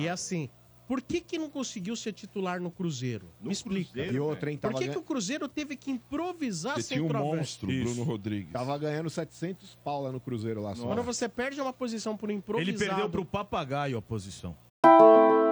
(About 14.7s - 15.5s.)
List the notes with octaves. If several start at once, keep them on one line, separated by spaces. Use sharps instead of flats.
E4 G5
A3
C4
A3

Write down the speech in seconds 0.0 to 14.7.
E assim, por que que não conseguiu ser titular no Cruzeiro? No Me explica. Cruzeiro? E outra, hein? Por Tava, que, que ganha- o Cruzeiro teve que improvisar Você tinha um monstro, Isso. Bruno Rodrigues. tava ganhando 700 pau lá no Cruzeiro lá só. Quando você perde uma posição por improvisado... Ele perdeu pro Papagaio a posição.